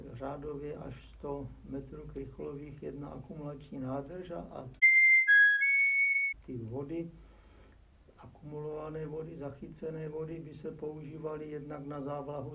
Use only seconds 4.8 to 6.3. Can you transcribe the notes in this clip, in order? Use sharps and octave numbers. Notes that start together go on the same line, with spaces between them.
C7
G#6
C#7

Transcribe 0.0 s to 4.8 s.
řádově až 100 metrů krychlových jedna akumulační nádrž a